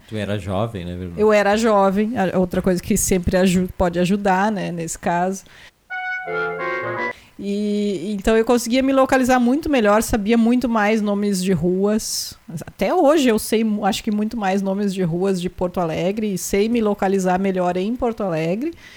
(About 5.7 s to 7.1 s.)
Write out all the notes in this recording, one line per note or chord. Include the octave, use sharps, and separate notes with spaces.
F#5
F2 E3 A4 F5
C4 F4 F#4 A#4 C5 C#5
A#2 G#3
G2 A#3 F4 B4 C#5 B5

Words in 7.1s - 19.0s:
E então eu conseguia me localizar muito melhor, sabia muito mais nomes de ruas. Até hoje eu sei, acho que muito mais nomes de ruas de Porto Alegre e sei me localizar melhor em Porto Alegre